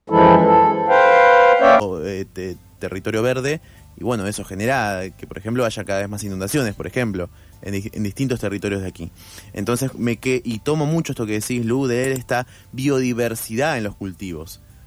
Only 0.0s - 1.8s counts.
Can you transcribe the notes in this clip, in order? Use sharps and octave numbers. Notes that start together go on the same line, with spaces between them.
F#2 E3 F3 G#3 E4 A4
A4
B4 C5 F5 G5
A#3 C#4 C#5 D5 E5 G5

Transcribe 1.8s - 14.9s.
eh, territorio verde. Y bueno, eso genera que, por ejemplo, haya cada vez más inundaciones, por ejemplo. en, distintos territorios de aquí. Entonces, me que, y tomo mucho esto que decís, Lu, de esta biodiversidad en los cultivos.